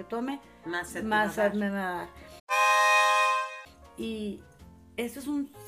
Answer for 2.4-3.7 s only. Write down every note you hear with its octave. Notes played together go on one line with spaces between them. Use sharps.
C5 D#5 G#5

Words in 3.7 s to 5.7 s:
Y esto es un,